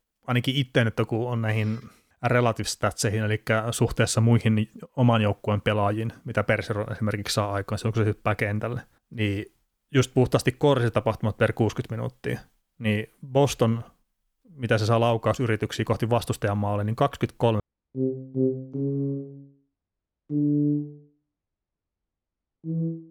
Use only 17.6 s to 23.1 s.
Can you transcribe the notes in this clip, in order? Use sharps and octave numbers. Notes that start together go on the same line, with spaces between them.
C3
C3
C#3
D3
E3